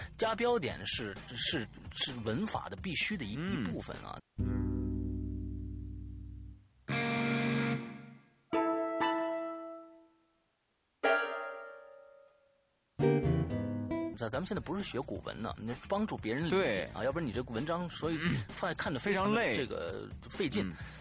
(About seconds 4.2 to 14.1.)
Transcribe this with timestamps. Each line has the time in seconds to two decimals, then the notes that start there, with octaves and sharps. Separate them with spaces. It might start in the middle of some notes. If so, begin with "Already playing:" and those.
4.38 B1 G2 B2
6.89 C#2 A#3
8.53 E4 A4 E5
9.00 E4 A5 B5
11.03 G#4 A#4 C#5 D5 E5 G5
12.99 D3 A#3 B3 F4 G4 A#4
13.23 E2 C#3 E3
13.50 G#2 B3
13.91 E4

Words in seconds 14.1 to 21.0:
咱咱们现在不是学古文呢，你帮助别人理解啊，要不然你这文章所以看看着非常累，这个费劲。